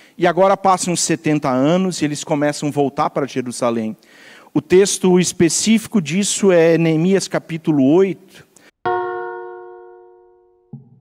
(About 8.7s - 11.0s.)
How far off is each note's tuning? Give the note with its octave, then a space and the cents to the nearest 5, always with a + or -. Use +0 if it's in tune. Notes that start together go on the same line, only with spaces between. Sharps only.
F#4 -40 A#4 +0